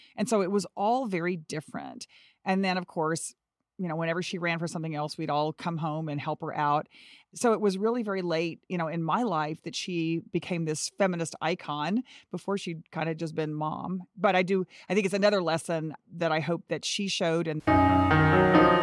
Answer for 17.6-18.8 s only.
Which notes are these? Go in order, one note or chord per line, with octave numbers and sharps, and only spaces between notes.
F#2 D#4
F#2
D#3
F#3
F3 D#4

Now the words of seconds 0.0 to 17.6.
and so it was all very different. And then, of course, you know, whenever she ran for something else, we'd all come home and help her out. So it was really very late, you know, in my life that she became this feminist icon before she'd kind of just been mom. But I do, I think it's another lesson that I hope that she showed and